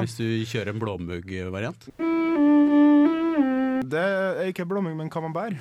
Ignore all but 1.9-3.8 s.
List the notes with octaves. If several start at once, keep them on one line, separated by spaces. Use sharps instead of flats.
E4
D4
D4
E4
C4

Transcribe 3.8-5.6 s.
Det er ikke blåmugg, men camembert.